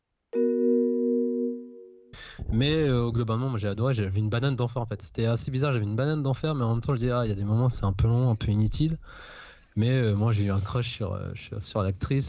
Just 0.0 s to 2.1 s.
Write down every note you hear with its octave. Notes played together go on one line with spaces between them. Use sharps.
B3 F#4 A#4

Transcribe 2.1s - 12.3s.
Mais euh, globalement, j'ai adoré. J'avais une banane d'enfer en fait. C'était assez bizarre. J'avais une banane d'enfer, mais en même temps, je disais, ah, il y a des moments, c'est un peu long, un peu inutile. Mais euh, moi, j'ai eu un crush sur, euh, sur, l'actrice.